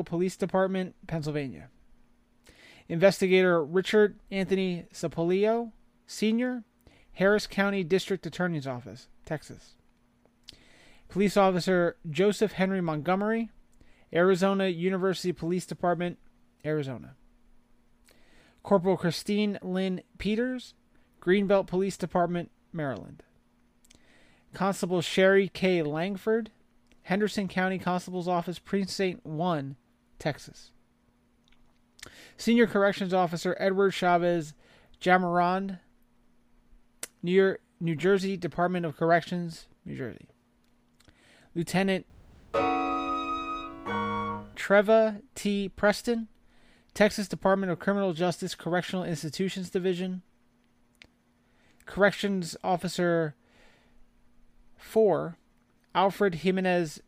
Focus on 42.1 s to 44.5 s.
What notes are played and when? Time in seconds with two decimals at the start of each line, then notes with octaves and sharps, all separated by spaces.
42.54 C#4 E4 A4 A#4 C#5 F#5 D#6
43.86 G#2 A#4 C#6 F#6